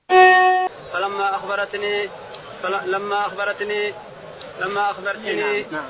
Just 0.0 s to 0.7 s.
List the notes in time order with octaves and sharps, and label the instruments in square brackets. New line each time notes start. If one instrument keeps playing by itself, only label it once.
[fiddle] F#4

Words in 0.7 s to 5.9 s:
فلما أخبرتني فلما أخبرتني لما أخبرتني نعم،, نعم.